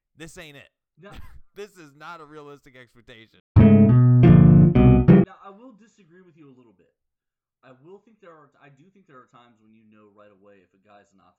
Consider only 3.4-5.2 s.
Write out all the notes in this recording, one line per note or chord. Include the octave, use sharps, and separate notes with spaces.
G#2 C#3 G#3 A3
B2
G1 A#2 D3 F3
C2 B2
C#3 E3 F3 G3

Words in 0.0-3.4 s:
this ain't it. Now, this is not a realistic expectation.